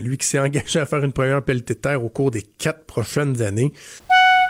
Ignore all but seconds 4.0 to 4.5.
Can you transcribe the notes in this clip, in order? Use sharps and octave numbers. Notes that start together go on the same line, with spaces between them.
F#5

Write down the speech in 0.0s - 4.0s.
Lui qui s'est engagé à faire une première pelletée de terre au cours des quatre prochaines années,